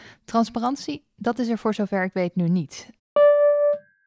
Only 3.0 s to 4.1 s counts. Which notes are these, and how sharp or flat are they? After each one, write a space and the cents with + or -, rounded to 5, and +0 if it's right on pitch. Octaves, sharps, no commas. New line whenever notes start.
D5 -10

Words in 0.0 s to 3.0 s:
Transparantie, dat is er voor zover ik weet nu niet.